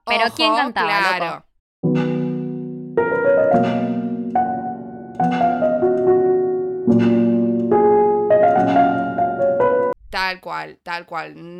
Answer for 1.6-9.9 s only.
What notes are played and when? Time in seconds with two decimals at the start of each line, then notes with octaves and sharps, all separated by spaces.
1.83 D#3 F#3 B3
2.97 A#4
3.11 B4
3.24 C#5
3.37 D#5
3.51 B2 F#3 A#3 F5
4.35 F#5
5.19 F3 B3 F#5
5.41 F5
5.62 D#5
5.82 F#4
6.07 F#4
6.87 A#2 F#3 A#3
7.71 G#4
8.30 D#5
8.43 F5
8.56 A#2 F#3 C#4 F#5
8.76 F5
9.18 F5
9.39 C#5
9.60 B4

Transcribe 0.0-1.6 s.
Pero ojo, ¿quién cantaba? Claro, loco?